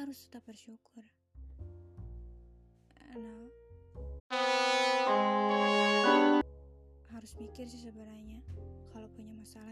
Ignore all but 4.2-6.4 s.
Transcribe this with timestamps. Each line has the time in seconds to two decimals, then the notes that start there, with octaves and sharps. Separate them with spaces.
4.32 B3 C4
5.07 G#3 C6
5.49 C#5
6.04 G3 B3 D4 B5 F#6